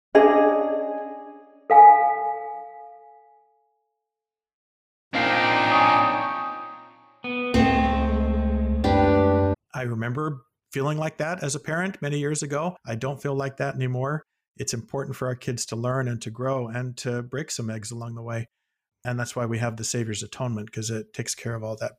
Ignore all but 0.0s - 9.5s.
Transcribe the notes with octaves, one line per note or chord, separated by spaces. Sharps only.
C#4 D4 G#4 D#5
A4 F5 G#5
A#2 A#3 C4 D4 D#4 F5 G5 C7
C#5 G#5 D#6
B3
C#2 G#3 A3 C4
F#2 D4 G4 B4